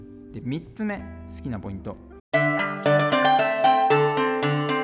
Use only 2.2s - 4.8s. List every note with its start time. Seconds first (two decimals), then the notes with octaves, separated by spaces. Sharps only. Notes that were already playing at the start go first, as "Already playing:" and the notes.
2.33 D3 E5
2.59 G3
2.86 D3 D5
2.99 D5
3.12 C4 D5
3.25 G5
3.39 A3 E5
3.64 C4 G5
3.90 D3 A4
4.17 C4
4.43 D3
4.69 C4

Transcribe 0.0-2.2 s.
で3つ目 好きなポイント。